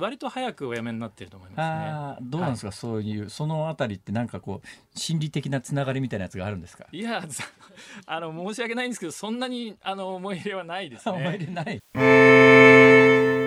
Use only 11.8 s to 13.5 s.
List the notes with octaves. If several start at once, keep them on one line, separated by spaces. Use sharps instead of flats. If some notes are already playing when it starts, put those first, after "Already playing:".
C3 A4